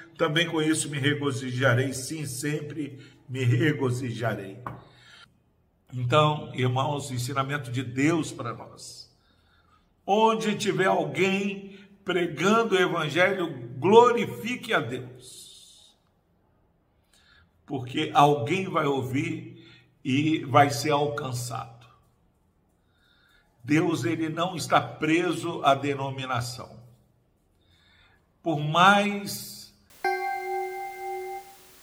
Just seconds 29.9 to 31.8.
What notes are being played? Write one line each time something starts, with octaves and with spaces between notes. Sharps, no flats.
F#4 G5 C7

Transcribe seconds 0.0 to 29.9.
também com isso me regozijarei, sim, sempre me regozijarei. Então, irmãos, ensinamento de Deus para nós. Onde tiver alguém pregando o Evangelho, glorifique a Deus. Porque alguém vai ouvir e vai ser alcançado. Deus ele não está preso à denominação. Por mais